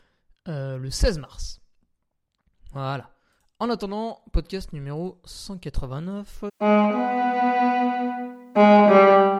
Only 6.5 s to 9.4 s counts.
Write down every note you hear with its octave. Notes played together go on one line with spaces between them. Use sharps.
G#3
B3
G#3
G3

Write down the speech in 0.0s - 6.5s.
euh, le 16 mars. Voilà. En attendant, podcast numéro 189.